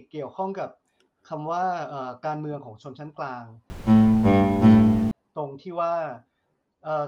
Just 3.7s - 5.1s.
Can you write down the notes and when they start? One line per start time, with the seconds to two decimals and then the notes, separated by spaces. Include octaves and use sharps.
3.87 A2
4.24 G2
4.62 A2